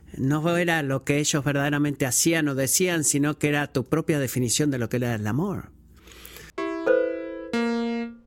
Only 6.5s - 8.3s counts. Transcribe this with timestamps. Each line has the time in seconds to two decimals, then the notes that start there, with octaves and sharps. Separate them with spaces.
6.58 E4 G4
6.86 A4 B4 C5
7.53 A#3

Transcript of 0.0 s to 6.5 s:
no era lo que ellos verdaderamente hacían o decían, sino que era tu propia definición de lo que era el amor